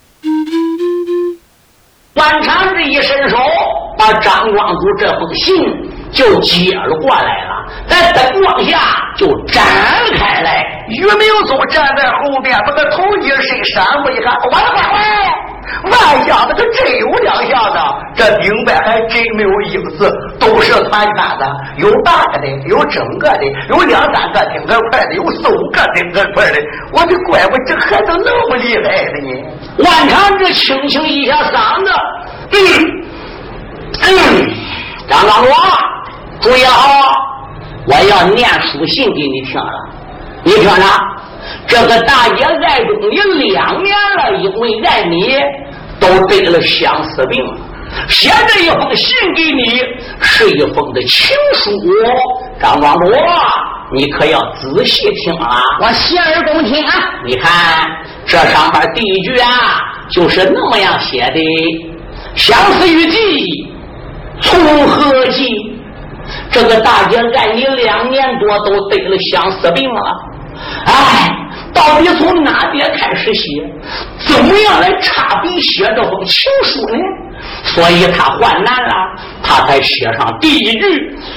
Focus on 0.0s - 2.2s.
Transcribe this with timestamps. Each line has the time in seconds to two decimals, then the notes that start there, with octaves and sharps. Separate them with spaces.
0.24 D#4
0.46 D#4
0.50 E4
0.78 F4
1.06 F4